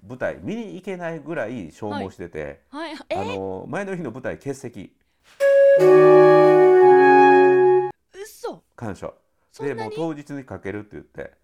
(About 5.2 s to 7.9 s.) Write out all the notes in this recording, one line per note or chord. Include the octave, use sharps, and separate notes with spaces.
C#5
D#3 F#4 D5 G#5
C#3 G#5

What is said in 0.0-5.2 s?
舞台、見に行けないぐらい消耗してて、はい。あえの前の日の舞台欠席。